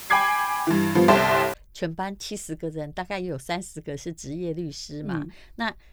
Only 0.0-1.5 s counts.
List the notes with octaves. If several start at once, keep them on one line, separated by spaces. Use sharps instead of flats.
G5 G#5 B5 D6 G#6 C7
G2 E3
G2 F3 B3
G1 C2 G4 E5 A5 C6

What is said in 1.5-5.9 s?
全班七十个人，大概也有三十个是职业律师嘛。嗯、那